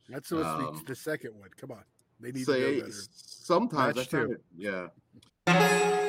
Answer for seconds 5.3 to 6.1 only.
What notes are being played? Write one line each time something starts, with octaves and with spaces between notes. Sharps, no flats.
F3
F#3
G#4